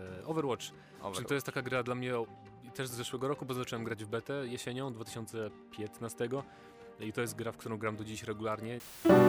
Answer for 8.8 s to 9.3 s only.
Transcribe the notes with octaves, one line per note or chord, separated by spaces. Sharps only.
E4
B2 G3 D4 F#4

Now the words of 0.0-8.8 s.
e, Overwatch. Overwatch. Czyli to jest taka gra dla mnie też z zeszłego roku, bo zacząłem grać w betę jesienią 2015 i to jest gra, w którą gram do dziś regularnie.